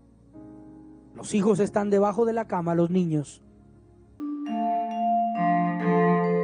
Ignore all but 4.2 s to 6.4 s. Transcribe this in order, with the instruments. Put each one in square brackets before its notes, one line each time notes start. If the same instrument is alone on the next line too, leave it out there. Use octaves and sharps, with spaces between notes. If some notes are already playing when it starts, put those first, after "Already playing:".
Already playing: [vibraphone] D4
[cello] A3 [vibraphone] F5
[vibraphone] F5
[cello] F3 [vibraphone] D4
[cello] F3 [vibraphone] A4
[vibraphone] C5